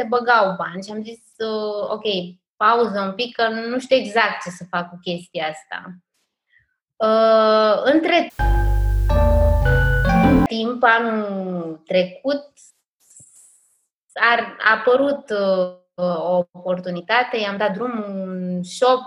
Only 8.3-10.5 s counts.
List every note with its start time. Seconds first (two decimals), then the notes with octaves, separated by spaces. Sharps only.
8.39 G1 G#5 G6
9.09 D#2 D5 A5
9.62 C3 B4 G#5 F#6
10.05 F3 A3 C#5 G5
10.23 D#1 C4 D4 A4 C5